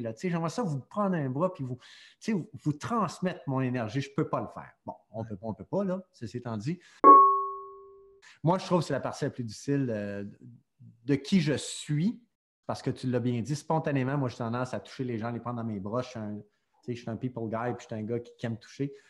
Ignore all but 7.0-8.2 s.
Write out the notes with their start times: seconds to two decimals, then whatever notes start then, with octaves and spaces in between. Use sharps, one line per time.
7.04 G4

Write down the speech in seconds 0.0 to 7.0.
Là, j'aimerais ça vous prendre un bras, puis vous, vous, vous transmettre mon énergie. Je ne peux pas le faire. Bon, on peut, ne peut pas, là, ceci étant dit.